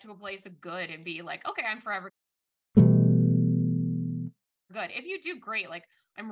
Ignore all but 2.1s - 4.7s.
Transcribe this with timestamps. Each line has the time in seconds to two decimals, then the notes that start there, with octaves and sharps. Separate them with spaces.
2.77 B2 E3 G3 A3